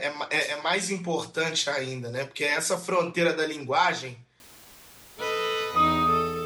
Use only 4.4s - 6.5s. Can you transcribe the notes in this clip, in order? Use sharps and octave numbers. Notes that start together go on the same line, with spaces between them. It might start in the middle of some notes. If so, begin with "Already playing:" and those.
A4 B4 D#5
E2 D#4 D#6
A4